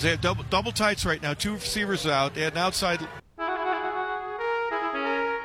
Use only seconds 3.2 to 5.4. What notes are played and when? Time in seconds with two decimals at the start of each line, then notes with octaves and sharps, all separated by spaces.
3.40 E4 G#4
3.48 F#4
3.56 E4
3.64 F#4
3.73 E4
3.83 F#4
3.94 F#4
4.39 A#4
4.71 E4 G#4
4.82 E4
4.94 C#4
5.04 A#4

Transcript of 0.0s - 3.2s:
They have double, double tights right now. Two receivers out. They had an outside